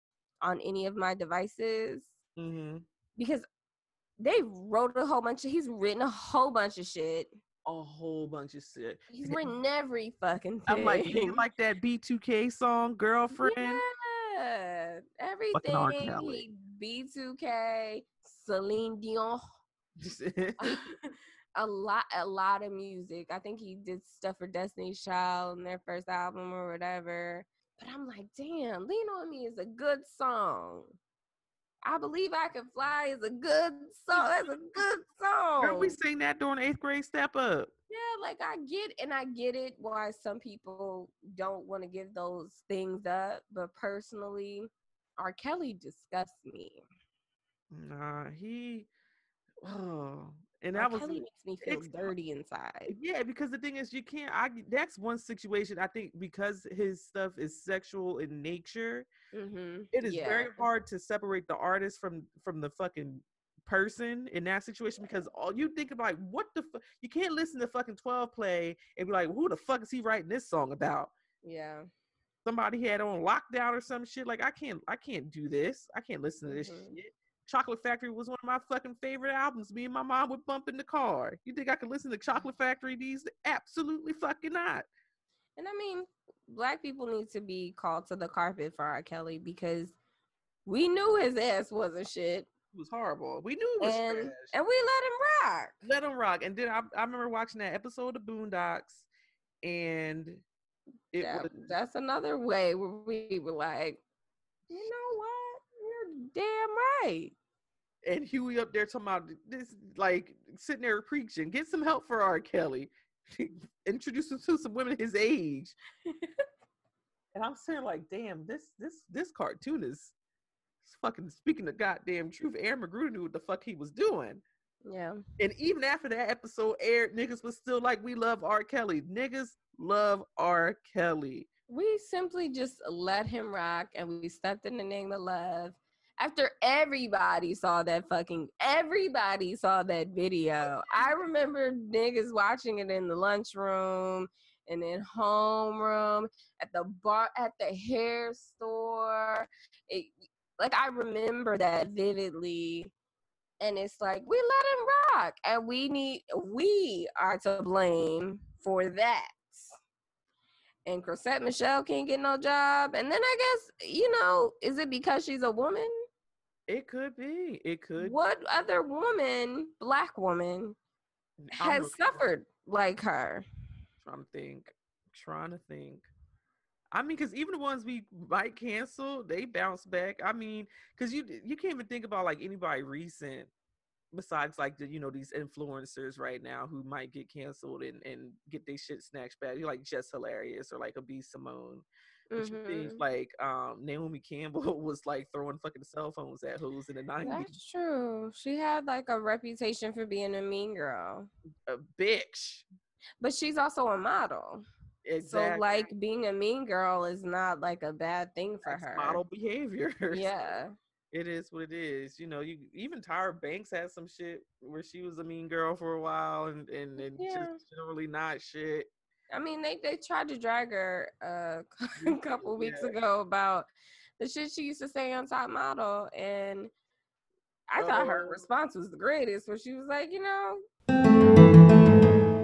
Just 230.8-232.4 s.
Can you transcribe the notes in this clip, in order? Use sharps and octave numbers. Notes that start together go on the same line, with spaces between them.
C4
A3
G2
E3
E3
A3
G#2
G#2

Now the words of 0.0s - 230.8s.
on any of my devices Mhm. because they wrote a whole bunch of he's written a whole bunch of shit. A whole bunch of shit. He's written every fucking thing. I'm like, you like that B2K song, girlfriend? Yeah, everything. He B2K, Celine Dion. a lot a lot of music. I think he did stuff for Destiny's Child in their first album or whatever. But I'm like, damn, Lean on Me is a good song. I believe I can fly is a good song. That's a good song. Girl, we sang that during eighth grade step up. yeah, like I get and I get it why some people don't want to give those things up. But personally, R. Kelly disgusts me. Nah, he oh and that was Kelly makes me feel dirty inside. yeah, because the thing is you can't I that's one situation I think because his stuff is sexual in nature, Mm-hmm. it is yeah. very hard to separate the artist from from the fucking person in that situation because all you think about like, what the fuck you can't listen to fucking 12 play and be like who the fuck is he writing this song about Yeah. somebody had on lockdown or some shit like i can't i can't do this i can't listen to this Mhm. shit chocolate factory was one of my fucking favorite albums me and my mom would bump in the car you think i could listen to chocolate factory these absolutely fucking not And I mean, black people need to be called to the carpet for R. Kelly because we knew his ass wasn't shit. it was horrible we knew it was And trash. and we let him rock. let him rock. And then I, I remember watching that episode of Boondocks, and it That- was that's another way where we were like, you know what? Damn right. and Huey up there talking about this, like sitting there preaching, get some help for R. Kelly, introduce him to some women his age. and I'm saying like, damn, this this this cartoon is fucking speaking the goddamn truth. Aaron McGruder knew what the fuck he was doing. Yeah. And even after that episode aired, niggas was still like, we love R. Kelly. Niggas love R. Kelly. We simply just let him rock and we stepped in the name of love. After everybody saw that fucking everybody saw that video. I remember niggas watching it in the lunchroom and in homeroom, at the bar, at the hair store. It, like I remember that vividly. And it's like we let him rock, and we need we are to blame for that and Chrisette Michele can't get no job. And then I guess, you know, is it because she's a woman? It could be. It could. What other woman, black woman, I'm has suffered like her? Trying to think. Trying to think. I mean, because even the ones we might cancel, they bounce back. I mean, because you you can't even think about like anybody recent besides like the you know these influencers right now who might get canceled and and get their shit snatched back. You're like Jess Hilarious or like a B Simone. But you think Mhm. like um Naomi Campbell was like throwing fucking cell phones at hoes in the nineties. That's true. She had like a reputation for being a mean girl, A bitch. but she's also a model. Exactly. So, like, being a mean girl is not like a bad thing for That's her. model behavior. Yeah. It is what it is. You know, you even Tyra Banks had some shit where she was a mean girl for a while and and, and Yeah. just generally not shit. I mean, they they tried to drag her uh, a couple weeks Yeah. ago about the shit she used to say on Top Model, and I thought her Oh. response was the greatest. Where she was like, you know,